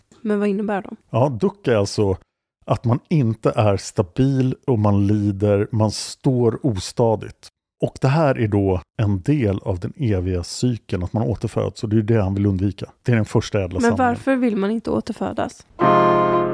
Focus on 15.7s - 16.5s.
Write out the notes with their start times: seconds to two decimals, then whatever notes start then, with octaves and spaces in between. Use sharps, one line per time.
15.81 C3 F3 G#3 D#4 F4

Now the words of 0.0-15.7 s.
Men vad innebär de? Ja, dukkha är alltså att man inte är stabil och man lider, man står ostadigt. Och det här är då en del av den eviga cykeln, att man återföds. Och det är det han vill undvika. Det är den första ädla Men sanningen. varför vill man inte återfödas?